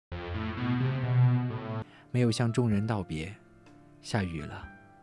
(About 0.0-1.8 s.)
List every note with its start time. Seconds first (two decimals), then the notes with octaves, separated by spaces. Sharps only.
0.12 F2
0.34 A2
0.57 B2
0.80 C3
1.03 B2
1.50 A2